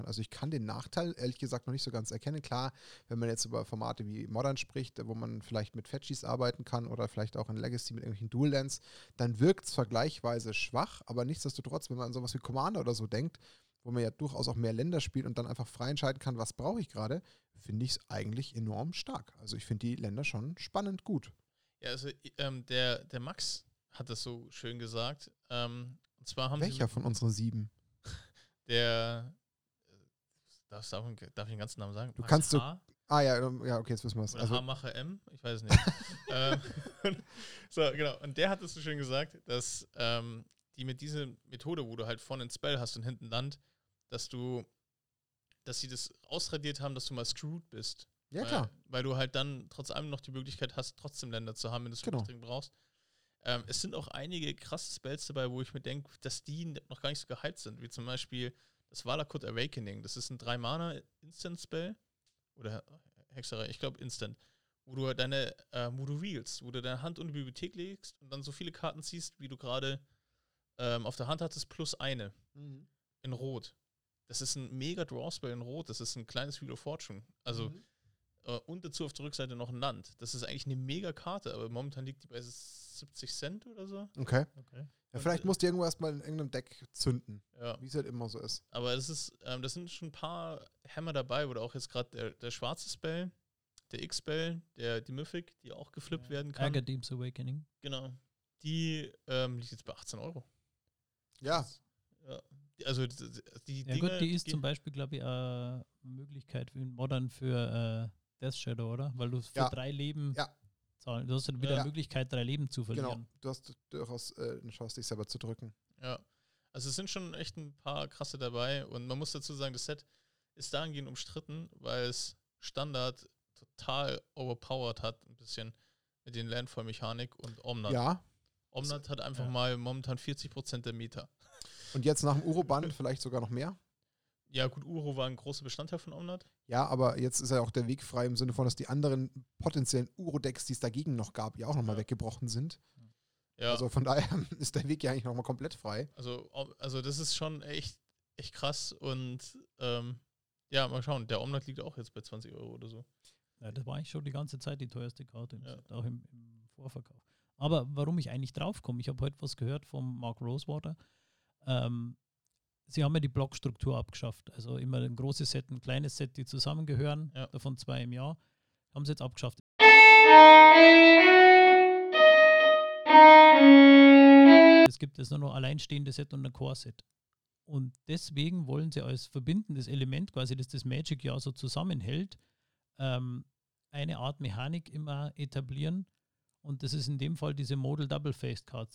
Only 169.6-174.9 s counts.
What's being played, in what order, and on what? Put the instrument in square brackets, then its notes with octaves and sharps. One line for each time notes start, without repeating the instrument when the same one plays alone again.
[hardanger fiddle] A4
D#4
E4
F#4
D#5
D#4
C#4
E4